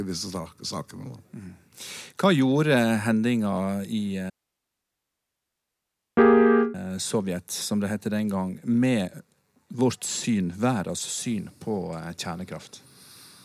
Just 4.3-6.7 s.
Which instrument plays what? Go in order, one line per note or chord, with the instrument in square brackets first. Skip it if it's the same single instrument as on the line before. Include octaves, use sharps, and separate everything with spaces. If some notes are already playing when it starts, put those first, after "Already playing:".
[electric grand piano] A#3 G4 G#4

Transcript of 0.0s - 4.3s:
i disse sakene. Mm. Hva gjorde hendinga i